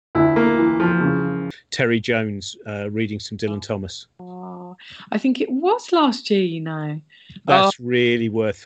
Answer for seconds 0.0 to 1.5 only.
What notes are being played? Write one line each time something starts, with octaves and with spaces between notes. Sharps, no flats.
D2 E4
A#3
E3
F3
C#3